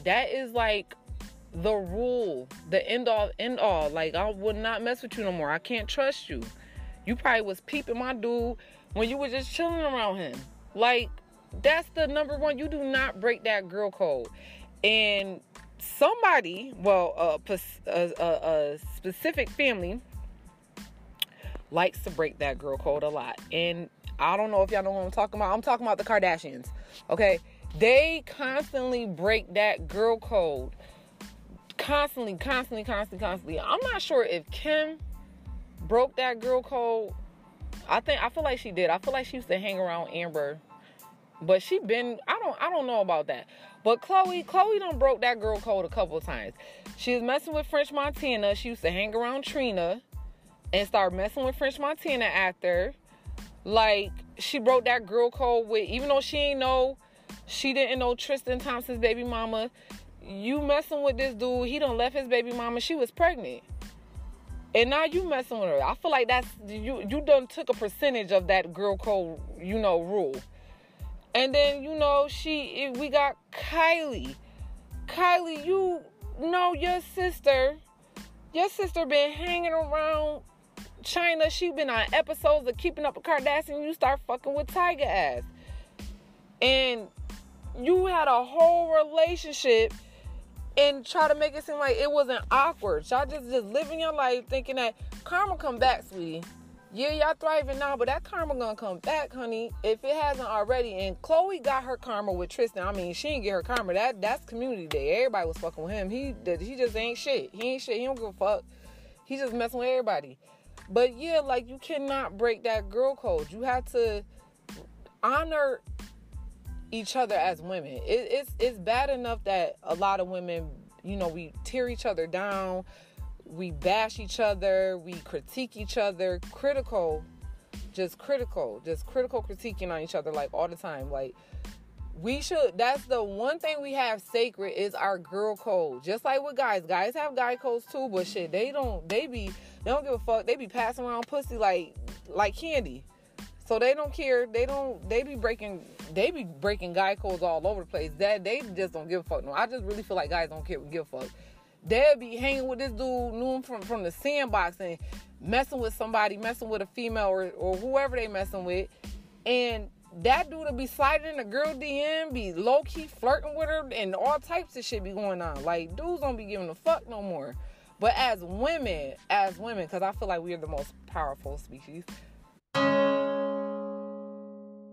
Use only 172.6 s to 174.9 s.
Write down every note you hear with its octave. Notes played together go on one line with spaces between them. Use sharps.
G#3 C#4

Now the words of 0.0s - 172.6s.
That is like the rule, the end all end all. Like I would not mess with you no more. I can't trust you. You probably was peeping my dude when you were just chilling around him. Like that's the number one. You do not break that girl code. And somebody, well, a, a, a, specific family likes to break that girl code a lot. And I don't know if y'all know what I'm talking about. I'm talking about the Kardashians. Okay. They constantly break that girl code. Constantly, constantly, constantly, constantly. I'm not sure if Kim broke that girl code. I think I feel like she did. I feel like she used to hang around Amber but she been I don't I don't know about that. But Chloe, Khloe done broke that girl code a couple times. She was messing with French Montana. She used to hang around Trina and start messing with French Montana after. Like she broke that girl code with even though she ain't know she didn't know Tristan Thompson's baby mama. You messing with this dude, he done left his baby mama. She was pregnant. And now you messing with her. I feel like that's you you done took a percentage of that girl code, you know, rule. And then, you know, she we got Kylie. Kylie, you know your sister. Your sister been hanging around Chyna. She been on episodes of Keeping Up with Kardashian. You start fucking with Tyga ass. And you had a whole relationship and try to make it seem like it wasn't awkward. Y'all just just living your life thinking that karma come back, sweetie yeah, y'all thriving now, but that karma gonna come back, honey, if it hasn't already. And Khloe got her karma with Tristan. I mean, she didn't get her karma. That that's community day. Everybody was fucking with him. He he just ain't shit. He ain't shit. He don't give a fuck. He just messing with everybody. But yeah, like you cannot break that girl code. You have to honor each other as women. It, it's it's bad enough that a lot of women, you know, we tear each other down we bash each other, we critique each other, critical, just critical, just critical critiquing on each other like all the time. Like we should that's the one thing we have sacred is our girl code. Just like with guys. Guys have guy codes too, but shit, they don't they be they don't give a fuck. They be passing around pussy like like candy. So they don't care. They don't. They be breaking. They be breaking guy codes all over the place. That they just don't give a fuck. No, I just really feel like guys don't care. Give a fuck they'll be hanging with this dude, knew him from, from the sandbox and messing with somebody, messing with a female or, or whoever they messing with. And that dude will be sliding in a girl DM, be low key flirting with her, and all types of shit be going on. Like, dudes don't be giving a fuck no more. But as women, as women, because I feel like we are the most powerful species,